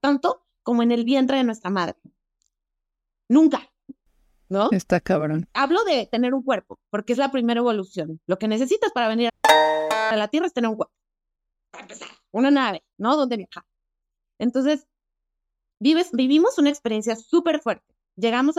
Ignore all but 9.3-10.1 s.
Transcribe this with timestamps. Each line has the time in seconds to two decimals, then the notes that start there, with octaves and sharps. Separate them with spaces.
9.44 A5
9.49 D#3 A#5
9.91 A3